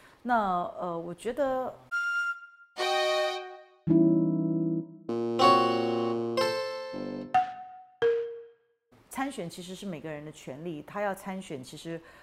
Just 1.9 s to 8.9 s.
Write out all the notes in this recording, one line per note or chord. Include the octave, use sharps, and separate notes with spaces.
F6
F#4 D#5 G5
E3 G3 B3 C#4 D#4 E4
A#2
C4 F#4 C#5
A4 C5
G1
F#5
A#4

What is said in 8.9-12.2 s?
参选其实是每个人的权利，他要参选，其实